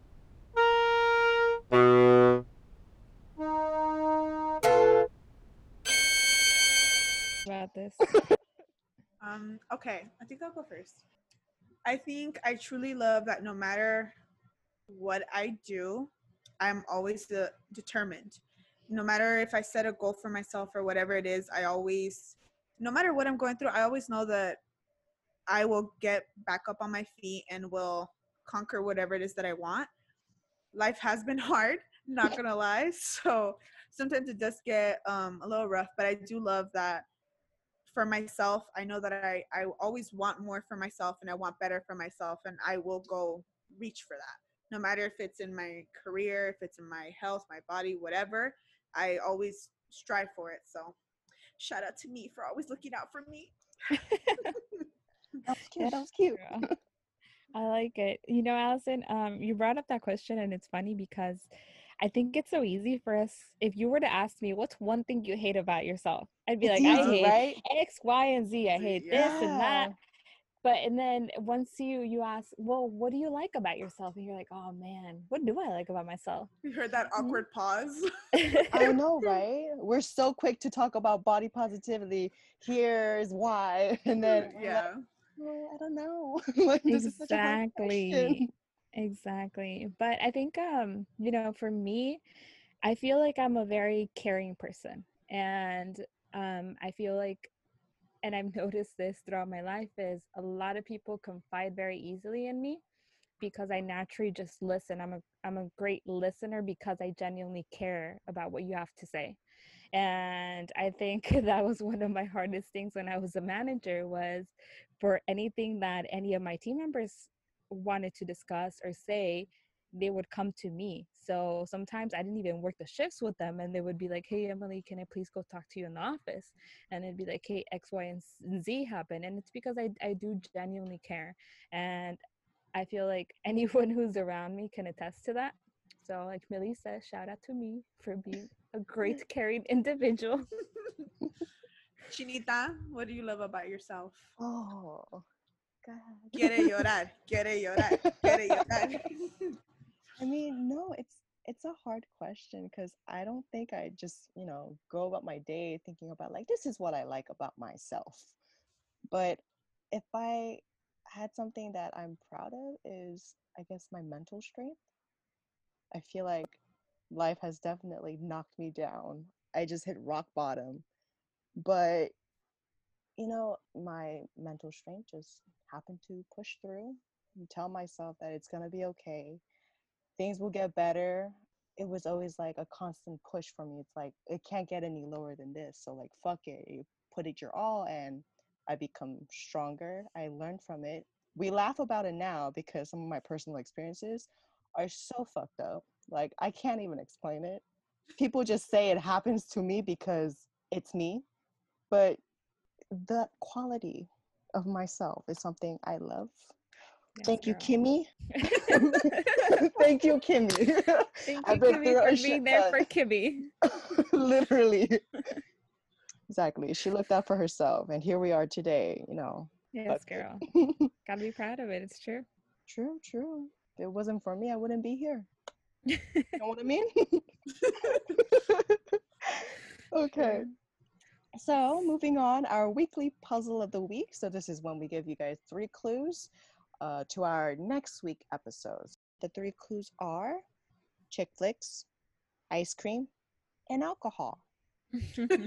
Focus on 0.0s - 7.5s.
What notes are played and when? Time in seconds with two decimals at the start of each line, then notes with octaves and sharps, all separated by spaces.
0.56 A#4
1.71 B2
3.39 D#4
4.63 B2 F4 A4 B4
5.86 G6 C#7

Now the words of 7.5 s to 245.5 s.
about this. Um, okay, I think I'll go first. I think I truly love that no matter what I do, I'm always de- determined. No matter if I set a goal for myself or whatever it is, I always, no matter what I'm going through, I always know that I will get back up on my feet and will conquer whatever it is that I want. Life has been hard, not gonna lie. So sometimes it does get um, a little rough, but I do love that for myself. I know that I, I always want more for myself and I want better for myself, and I will go reach for that. No matter if it's in my career, if it's in my health, my body, whatever, I always strive for it. So shout out to me for always looking out for me. That was cute. That was cute. Girl. I like it. You know, Allison, um, you brought up that question, and it's funny because I think it's so easy for us. If you were to ask me, what's one thing you hate about yourself? I'd be It's like, I hate right? X, Y, and Z. I hate this and that. But and then once you you ask, well, what do you like about yourself? And you're like, oh man, what do I like about myself? You heard that mm-hmm. awkward pause? I know, right? We're so quick to talk about body positivity. Here's why, and then we're like, yeah. "Oh, I don't know. like, this is such a exactly question. Exactly but i think um you know for me i feel like i'm a very caring person and um i feel like and i've noticed this throughout my life is a lot of people confide very easily in me because i naturally just listen. I'm a i'm a great listener because i genuinely care about what you have to say and i think that was one of my hardest things when i was a manager was for anything that any of my team members wanted to discuss or say they would come to me. So sometimes i didn't even work the shifts with them and they would be like hey emily can i please go talk to you in the office? And it'd be like hey x y and z happen and it's because i, I do genuinely care. And i feel like anyone who's around me can attest to that. So like millie says shout out to me for being a great caring individual. Chinita, what do you love about yourself? Oh, God. Quiere llorar, quiere llorar, quiere llorar. I mean, no, it's it's a hard question because I don't think I just, you know, go about my day thinking about like this is what I like about myself. But if I had something that I'm proud of is I guess my mental strength. I feel like life has definitely knocked me down. I just hit rock bottom. But you know, my mental strength just happened to push through and tell myself that it's going to be okay. Things will get better. It was always like a constant push for me. It's like it can't get any lower than this. So like fuck it. You put it your all and i become stronger. I learned from it. We laugh about it now because some of my personal experiences are so fucked up. Like i can't even explain it. People just say it happens to me because it's me. But the quality of myself is something i love. Yes, thank you kimmy. Thank you kimmy. Thank I've you been kimmy for being there for kimmy. Literally. Exactly. She looked out for herself and here we are today you know. Yes girl. Gotta be proud of it. It's true. True true. If it wasn't for me i wouldn't be here. You know what i mean? Okay True. So moving on our weekly puzzle of the week so this is when we give you guys three clues uh, to our next week episodes the three clues are chick flicks ice cream and alcohol